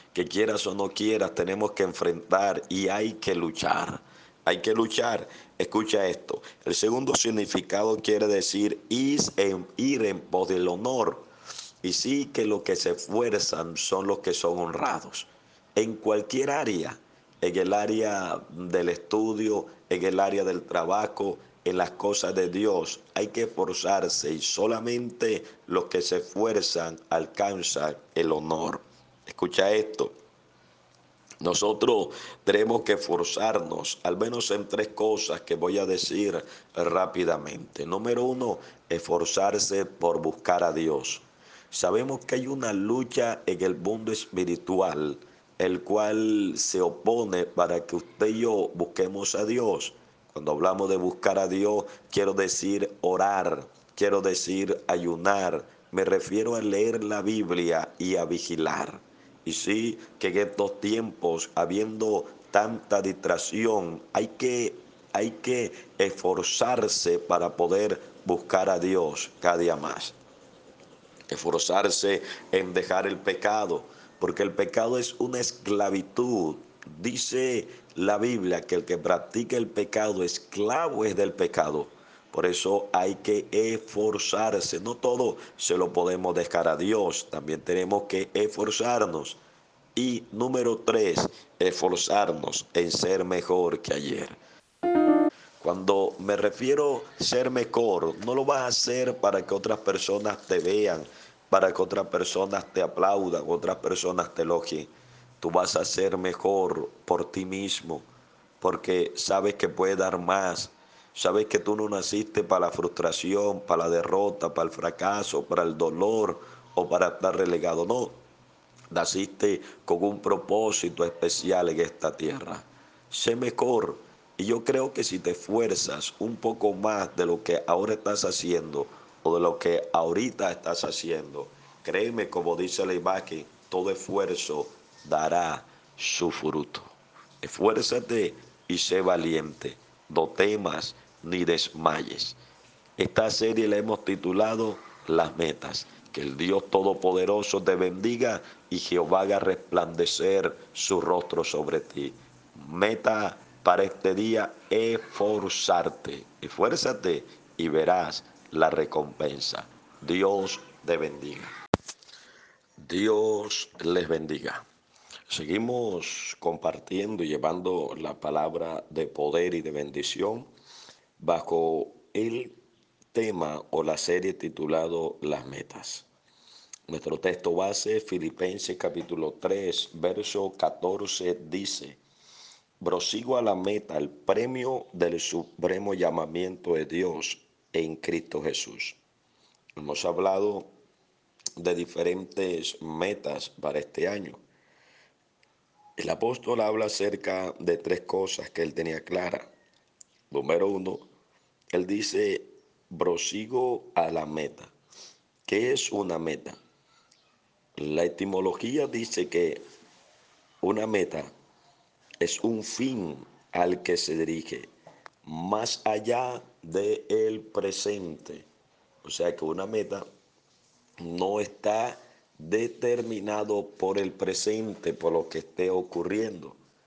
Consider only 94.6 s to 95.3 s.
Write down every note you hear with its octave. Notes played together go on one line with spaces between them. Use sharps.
F4
D#4
D4